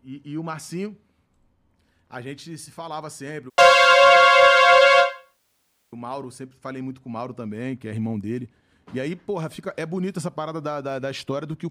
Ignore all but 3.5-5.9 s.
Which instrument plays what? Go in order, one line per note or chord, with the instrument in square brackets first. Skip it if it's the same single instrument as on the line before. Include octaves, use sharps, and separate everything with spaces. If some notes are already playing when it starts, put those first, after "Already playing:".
[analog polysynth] C5 C#5 F5